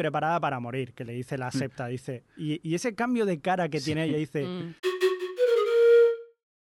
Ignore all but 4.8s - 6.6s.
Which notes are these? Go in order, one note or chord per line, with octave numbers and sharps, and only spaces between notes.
F#4
F#4
F#4
B4
A#4
G#4
A#4